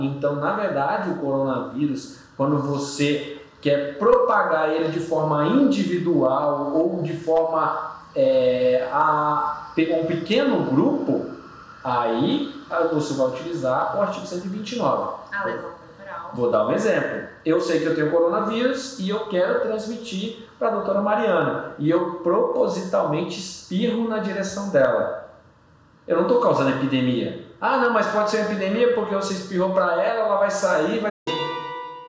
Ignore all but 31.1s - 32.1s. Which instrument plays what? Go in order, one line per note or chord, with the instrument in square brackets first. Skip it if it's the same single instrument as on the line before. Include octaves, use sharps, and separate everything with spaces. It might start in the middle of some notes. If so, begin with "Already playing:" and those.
[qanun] B4 A#5 B5 D6